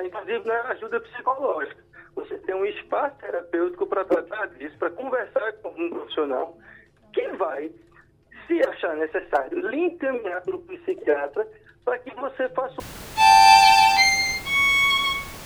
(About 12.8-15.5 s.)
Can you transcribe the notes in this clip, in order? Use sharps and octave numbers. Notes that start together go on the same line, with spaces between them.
G5 A5
C7
C#6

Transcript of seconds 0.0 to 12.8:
inclusive, na ajuda psicológica. Você tem um espaço terapêutico para tratar disso, para conversar com um profissional que vai se achar necessário, lhe encaminhar para o psiquiatra para que você faça